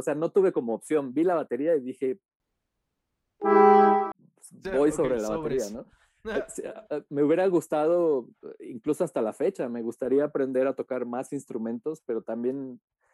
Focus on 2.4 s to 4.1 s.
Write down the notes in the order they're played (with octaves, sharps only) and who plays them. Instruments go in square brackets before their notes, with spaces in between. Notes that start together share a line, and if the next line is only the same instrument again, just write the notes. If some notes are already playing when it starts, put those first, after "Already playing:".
[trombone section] G#3 G4 G#4 [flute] E4